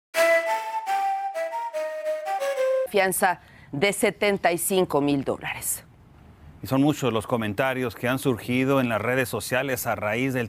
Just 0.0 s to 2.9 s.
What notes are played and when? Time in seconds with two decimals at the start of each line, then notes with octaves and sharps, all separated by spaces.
0.16 E5
0.47 A5
0.87 G5
1.34 E5
1.52 A#5
1.73 D#5
2.05 D#5
2.26 G5
2.40 C#5
2.57 C5